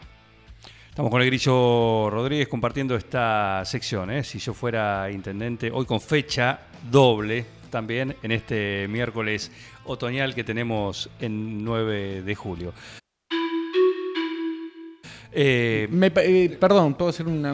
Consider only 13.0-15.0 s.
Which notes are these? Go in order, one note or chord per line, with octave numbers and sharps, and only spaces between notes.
E4
F#4
E4